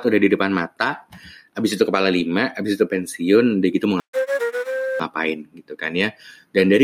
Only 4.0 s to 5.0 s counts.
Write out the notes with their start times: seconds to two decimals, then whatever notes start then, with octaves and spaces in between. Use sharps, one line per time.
4.15 C5
4.28 C#5
4.40 A#4
4.53 B4
4.65 C5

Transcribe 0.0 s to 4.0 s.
udah di depan mata habis itu kepala lima, habis itu pensiun, udah gitu mau